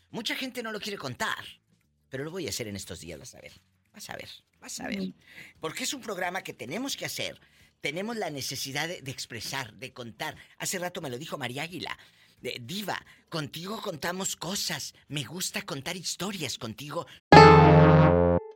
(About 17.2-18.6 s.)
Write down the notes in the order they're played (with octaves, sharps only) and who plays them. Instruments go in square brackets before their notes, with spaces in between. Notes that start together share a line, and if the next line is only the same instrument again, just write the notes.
[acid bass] F2 [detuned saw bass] D#3 [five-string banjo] G#4 A4